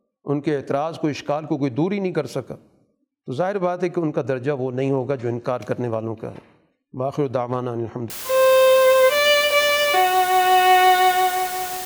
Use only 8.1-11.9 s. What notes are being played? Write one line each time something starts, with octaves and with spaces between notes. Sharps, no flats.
C5
D5
D5
F#4